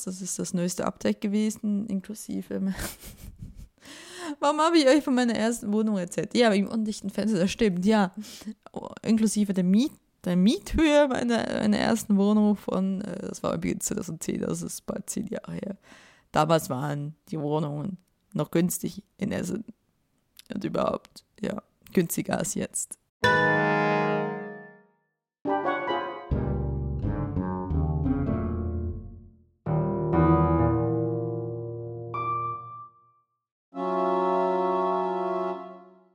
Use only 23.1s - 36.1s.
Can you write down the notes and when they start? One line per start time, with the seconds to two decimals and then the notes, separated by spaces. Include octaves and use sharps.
23.24 D#3 F#3 G#3 A#3 B4 A6
25.45 D4 G4 B5
25.64 F4 C#5 F#5 C#6
25.87 F4 G#4 C5 B5
26.31 C#2 A#2 G3
27.02 F#1 G#2 D3
27.36 F#2
27.70 D#2 C#3
28.04 F#1 E2 C#3 C4
28.26 E1 F#2 A#2 A3
29.66 D#1
30.13 E2
30.58 A#2
32.14 D6
33.75 F#3 C#4 F4 E5